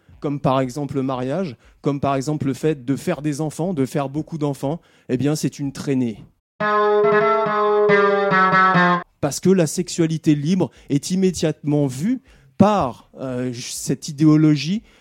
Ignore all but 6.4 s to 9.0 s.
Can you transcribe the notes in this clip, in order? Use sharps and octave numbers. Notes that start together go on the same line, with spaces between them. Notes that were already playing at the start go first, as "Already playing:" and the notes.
G#3
A3
G#3
A3
G#3
G3
F#3
F#3
F3